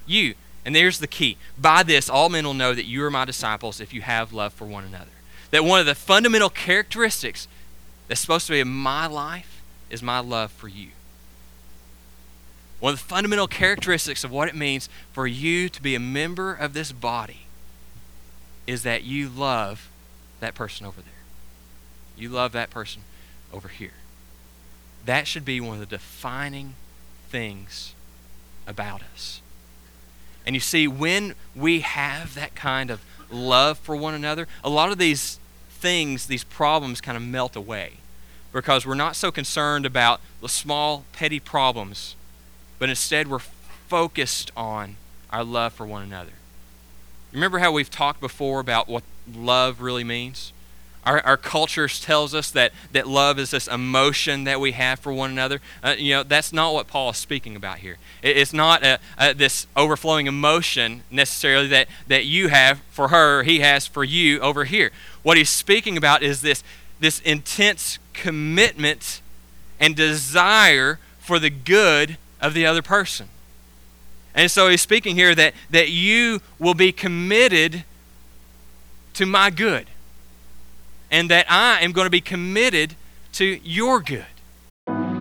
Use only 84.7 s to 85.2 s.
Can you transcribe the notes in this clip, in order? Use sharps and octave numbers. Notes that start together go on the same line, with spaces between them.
G#2 E3 F#3 B3